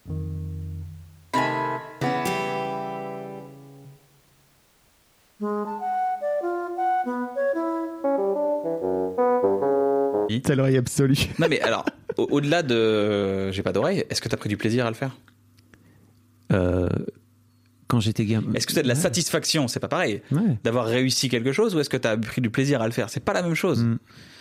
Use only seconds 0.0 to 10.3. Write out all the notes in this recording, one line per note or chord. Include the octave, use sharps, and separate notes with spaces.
B1 F2 D#3
C3 D#3 A3 G#5 B5
C#3 E3 B3 C#4 E5
G3 G4
G#3
A5
F#5
D5
F4
F#5
B3
C#5
E4
C#4
G3
D4
E3
F#2
B3
G2
C#3
G#2